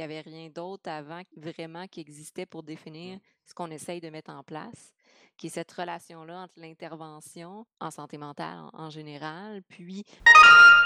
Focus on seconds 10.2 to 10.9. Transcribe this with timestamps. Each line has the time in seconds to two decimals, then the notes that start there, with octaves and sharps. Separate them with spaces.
10.26 A#5
10.35 D#6
10.43 F6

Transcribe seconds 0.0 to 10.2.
y avait rien d'autre avant vraiment qui existait pour définir ce qu'on essaye de mettre en place, qui est cette relation-là entre l'intervention en santé mentale en en général, puis,